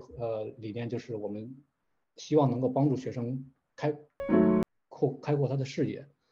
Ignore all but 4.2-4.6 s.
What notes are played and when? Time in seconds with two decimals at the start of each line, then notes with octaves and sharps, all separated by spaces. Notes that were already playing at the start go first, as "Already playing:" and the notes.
Already playing: C#5
4.29 G#2 D#3 F#3 A3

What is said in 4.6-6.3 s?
阔开阔他的视野。